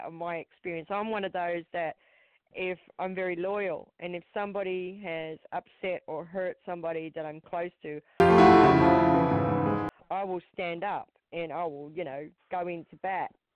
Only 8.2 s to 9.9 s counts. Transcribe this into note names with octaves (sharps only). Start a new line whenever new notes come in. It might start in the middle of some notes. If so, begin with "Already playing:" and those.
Already playing: F2 F4 G4
A3
E4 F#4
F2
C#3 E4
F3
C#3
E3
G#2
G#2
G#3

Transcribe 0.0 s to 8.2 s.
On my experience, I'm one of those that if I'm very loyal, and if somebody has upset or hurt somebody that I'm close to,